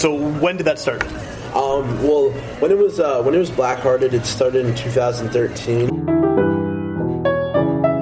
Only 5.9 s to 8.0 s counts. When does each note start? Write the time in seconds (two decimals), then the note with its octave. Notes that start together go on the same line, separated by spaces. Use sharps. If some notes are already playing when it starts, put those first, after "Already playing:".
Already playing: E2 D3
6.08 E4
6.23 G4
6.37 G2 E3 B4
6.96 E2 B2
7.25 C#5
7.54 F#2 C#3 E3 D5
7.84 E5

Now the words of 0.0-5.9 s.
So when did that start? Um, well, when it was uh, when it was Blackhearted, it started in 2013.